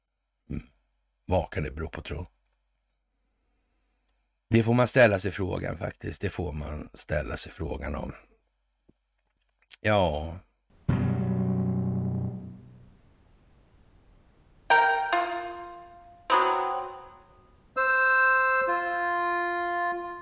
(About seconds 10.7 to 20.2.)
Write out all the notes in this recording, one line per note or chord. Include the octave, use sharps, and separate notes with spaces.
F#2 B2 F#3 G3
A#4 G5
F4
F#3 B3 C4
C5 E6
F4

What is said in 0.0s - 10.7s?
Mm. Vad kan det bero på tro? Det får man ställa sig frågan faktiskt. Det får man ställa sig frågan om. Ja,